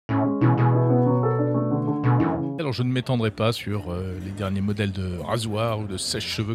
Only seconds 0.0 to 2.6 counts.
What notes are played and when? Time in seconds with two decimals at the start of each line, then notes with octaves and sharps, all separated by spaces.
0.09 A2 C#4
0.25 G#3
0.41 B2 E3
0.58 B2 G#4
0.74 E4
0.90 B3
1.06 F#3
1.23 A4
1.39 D4
1.54 A3
1.71 D3
1.88 D3
2.03 B2 A3
2.20 F#2 E3
2.36 C#3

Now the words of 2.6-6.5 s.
Alors je ne m'étendrai pas sur euh, les derniers modèles de rasoir ou de sèche-cheveux